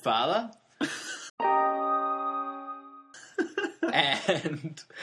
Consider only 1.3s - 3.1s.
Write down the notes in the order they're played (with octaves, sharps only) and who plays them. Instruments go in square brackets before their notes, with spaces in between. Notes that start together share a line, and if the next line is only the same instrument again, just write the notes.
[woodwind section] C#4 G5 D#6 [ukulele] G4 D#5 A#5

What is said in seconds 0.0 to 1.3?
father.